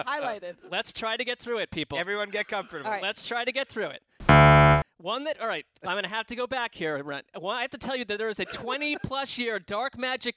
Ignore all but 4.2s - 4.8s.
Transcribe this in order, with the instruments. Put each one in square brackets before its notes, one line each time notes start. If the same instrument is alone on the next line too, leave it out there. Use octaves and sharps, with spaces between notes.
[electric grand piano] D2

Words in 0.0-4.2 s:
Highlighted. Let's try to get through it, people. Everyone get comfortable. All right. Let's try to get through it.